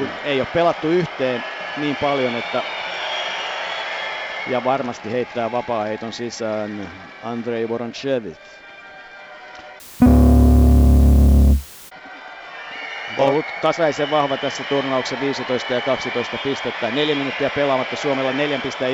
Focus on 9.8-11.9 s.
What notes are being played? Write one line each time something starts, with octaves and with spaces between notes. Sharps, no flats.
C#2 B3